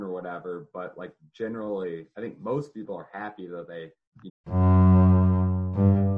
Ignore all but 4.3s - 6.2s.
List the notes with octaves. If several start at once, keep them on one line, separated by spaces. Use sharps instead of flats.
F#2
G2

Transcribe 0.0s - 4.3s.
or whatever, but like generally, I think most people are happy that they, you